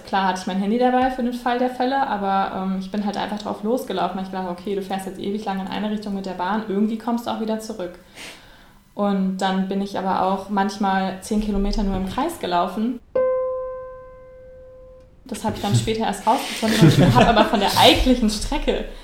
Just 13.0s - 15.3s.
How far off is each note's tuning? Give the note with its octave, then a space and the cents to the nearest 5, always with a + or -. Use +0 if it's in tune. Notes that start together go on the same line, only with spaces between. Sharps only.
C5 -30